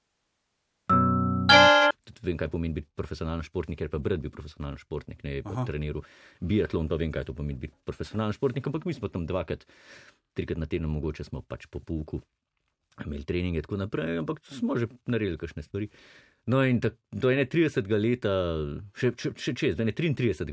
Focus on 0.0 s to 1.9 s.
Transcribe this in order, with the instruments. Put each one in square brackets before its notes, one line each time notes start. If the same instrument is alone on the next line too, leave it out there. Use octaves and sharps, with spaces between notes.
[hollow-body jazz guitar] F#2 B2 [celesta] E6
[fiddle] D4 C5 [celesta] G#5 D7 [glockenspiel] F6 G#6 G7